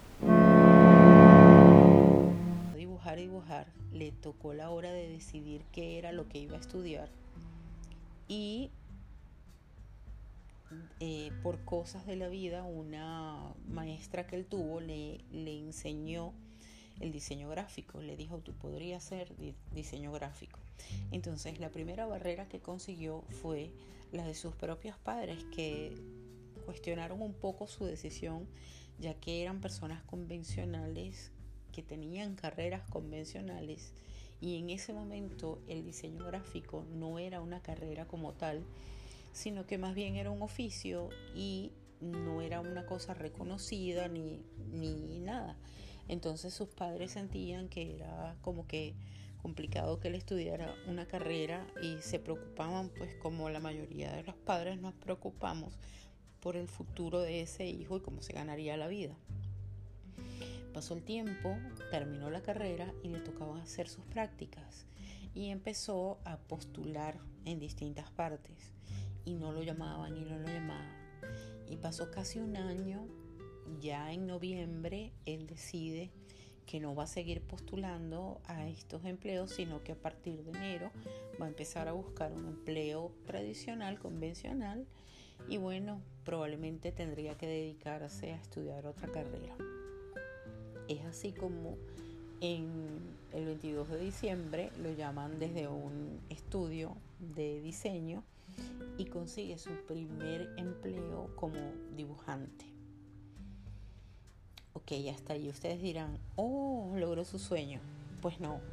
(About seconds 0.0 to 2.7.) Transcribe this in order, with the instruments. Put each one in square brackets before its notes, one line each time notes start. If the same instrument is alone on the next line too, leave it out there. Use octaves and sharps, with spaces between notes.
[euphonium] C#2 [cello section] G#2 F3 [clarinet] A3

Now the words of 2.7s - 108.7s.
a dibujar dibujar. Le tocó la hora de decidir qué era lo que iba a estudiar. Y eh, por cosas de la vida, una maestra que él tuvo le, le enseñó el diseño gráfico. Le dijo, tú podrías hacer diseño gráfico. Entonces, la primera barrera que consiguió fue la de sus propios padres, que cuestionaron un poco su decisión, ya que eran personas convencionales, que tenían carreras convencionales, y en ese momento el diseño gráfico no era una carrera como tal, sino que más bien era un oficio y no era una cosa reconocida ni, ni nada. Entonces sus padres sentían que era como que complicado que él estudiara una carrera y se preocupaban, pues como la mayoría de los padres nos preocupamos por el futuro de ese hijo y cómo se ganaría la vida. Pasó el tiempo, terminó la carrera y le tocaba hacer sus prácticas y empezó a postular en distintas partes y no lo llamaban y no lo llamaban. Y pasó casi un año, ya en noviembre él decide que no va a seguir postulando a estos empleos, sino que a partir de enero va a empezar a buscar un empleo tradicional, convencional, y bueno, probablemente tendría que dedicarse a estudiar otra carrera. Es así como en el 22 de diciembre lo llaman desde un estudio de diseño y consigue su primer empleo como dibujante. Ok, hasta ahí ustedes dirán, oh, logró su sueño. Pues no,